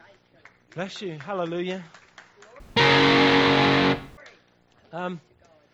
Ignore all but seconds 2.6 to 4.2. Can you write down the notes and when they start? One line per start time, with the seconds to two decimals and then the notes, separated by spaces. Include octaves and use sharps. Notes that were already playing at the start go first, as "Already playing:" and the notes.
2.77 C#3 A#3